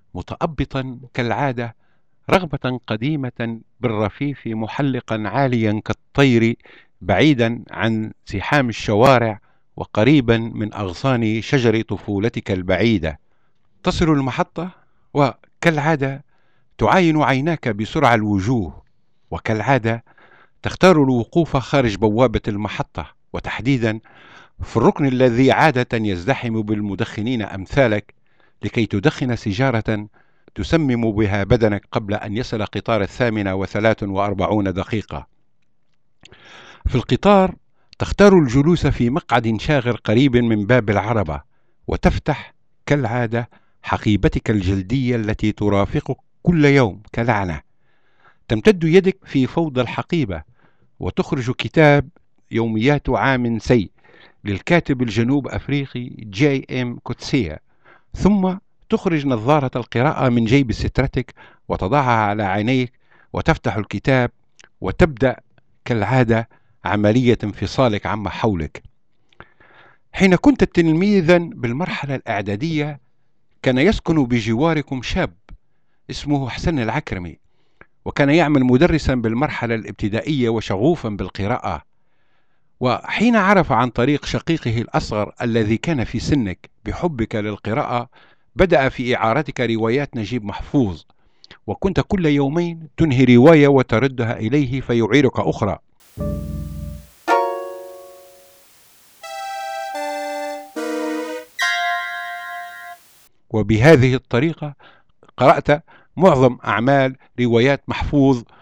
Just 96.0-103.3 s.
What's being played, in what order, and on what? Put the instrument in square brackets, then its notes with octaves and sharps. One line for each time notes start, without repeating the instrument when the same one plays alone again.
[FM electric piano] A#1 E2 D3 E3 G#3 D5
[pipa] F4 F#4 A#4 C#5
[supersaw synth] E5 [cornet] G5
[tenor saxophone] D4 [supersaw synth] A5
[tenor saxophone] A#3 [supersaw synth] D#4 B4
[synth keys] F5 C6 G6 G#6 A#6 B6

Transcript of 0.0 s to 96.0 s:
متأبطا كالعادة رغبة قديمة بالرفيف محلقا عاليا كالطير بعيدا عن زحام الشوارع وقريبا من أغصان شجر طفولتك البعيدة. تصل المحطة وكالعادة تعاين عيناك بسرعة الوجوه وكالعادة تختار الوقوف خارج بوابة المحطة. وتحديدا في الركن الذي عادة يزدحم بالمدخنين أمثالك لكي تدخن سيجارة تسمم بها بدنك قبل أن يصل قطار الثامنة وثلاث وأربعون دقيقة. في القطار تختار الجلوس في مقعد شاغر قريب من باب العربة وتفتح كالعادة حقيبتك الجلدية التي ترافقك كل يوم كلعنة. تمتد يدك في فوضى الحقيبة وتخرج كتاب يوميات عام سيئ للكاتب الجنوب أفريقي جي إم كوتسيا. ثم تخرج نظارة القراءة من جيب سترتك وتضعها على عينيك وتفتح الكتاب وتبدأ كالعادة عملية انفصالك عما حولك. حين كنت تلميذا بالمرحلة الإعدادية كان يسكن بجواركم شاب اسمه حسن العكرمي وكان يعمل مدرسا بالمرحلة الابتدائية وشغوفا بالقراءة. وحين عرف عن طريق شقيقه الأصغر الذي كان في سنك بحبك للقراءة بدأ في إعارتك روايات نجيب محفوظ وكنت كل يومين تنهي رواية وتردها إليه فيعيرك أخرى.